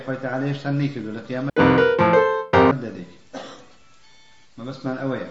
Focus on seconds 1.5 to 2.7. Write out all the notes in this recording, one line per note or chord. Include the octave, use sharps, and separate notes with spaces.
C2 F2 D#3 B4
A#4 B4
A2 F3
A4 C5
G#1 F2 G4 A#4 C5 A#5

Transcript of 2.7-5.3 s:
الدديك ما بس من أوي